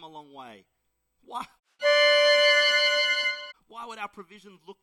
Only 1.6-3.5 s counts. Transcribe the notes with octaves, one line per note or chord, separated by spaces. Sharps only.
D5 C6 F#6